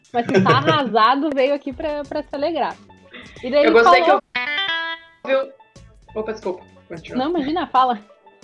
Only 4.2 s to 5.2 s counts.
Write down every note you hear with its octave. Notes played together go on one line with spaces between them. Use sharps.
B3
D4
G4
E4